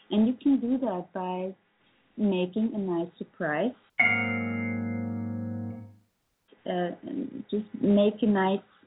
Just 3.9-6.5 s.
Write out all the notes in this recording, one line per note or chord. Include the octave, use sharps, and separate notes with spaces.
G#2 F#3 A#3 C4 F5 F#5